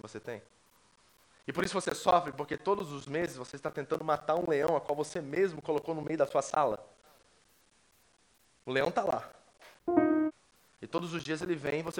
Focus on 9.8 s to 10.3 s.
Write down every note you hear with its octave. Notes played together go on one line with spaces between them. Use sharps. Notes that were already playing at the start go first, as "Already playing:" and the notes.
F4
D#4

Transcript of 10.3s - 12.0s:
E todos os dias ele vem e você